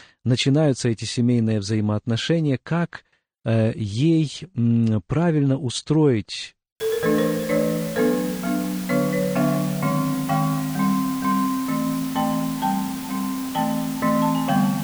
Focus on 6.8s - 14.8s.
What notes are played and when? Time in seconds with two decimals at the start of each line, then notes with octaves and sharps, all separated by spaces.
6.81 A4
6.92 A#4
7.03 E3 A3 D4 A4 B4
7.18 A#4 C5
7.49 E3 A3 D4 B4 C#5
7.96 F#3 B3 D4 A4 B4
8.43 F#3 B3 D4
8.89 D3 F#3 B3 D4 B4 C#5
9.13 B4 C#5
9.35 D3 F#3 B3 D4 E5 F#5
9.83 D#3 G#3 C4
10.29 D#3 G#3 C4 F5 G5
10.75 G3 C4
11.22 G3 C4
11.68 E3 A3 C4
12.15 E3 A3 C4 G5 A5
12.62 G3 C4 G5 A5
13.08 G3 C4
13.55 E3 A3 C4 G5 A5
14.02 E3 A3 C4
14.22 A5
14.35 G#5
14.48 D3 G3 B3 F5 G5